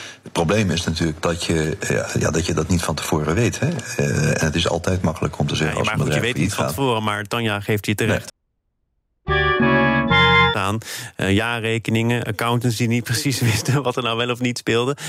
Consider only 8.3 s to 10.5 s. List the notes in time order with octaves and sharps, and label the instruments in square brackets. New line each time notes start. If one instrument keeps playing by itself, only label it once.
[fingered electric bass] D2 [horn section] F#4 [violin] G4 G#6 [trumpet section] D5
[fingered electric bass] D2 C#3 A#3 [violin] C#4 E4 [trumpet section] C#5 D5 G#5
[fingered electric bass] E2 C3 F3 [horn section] A#4 G#5 [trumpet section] C6 [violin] A6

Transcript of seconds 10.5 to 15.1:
nee. aan. jaarrekeningen, accountants die niet precies wisten wat er nou wel of niet speelde.